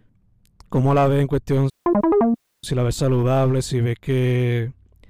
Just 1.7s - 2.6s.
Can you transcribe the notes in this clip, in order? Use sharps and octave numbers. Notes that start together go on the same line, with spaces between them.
F4
G#3
E4
G#4
A#3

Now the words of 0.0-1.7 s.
¿Cómo la ves en cuestión?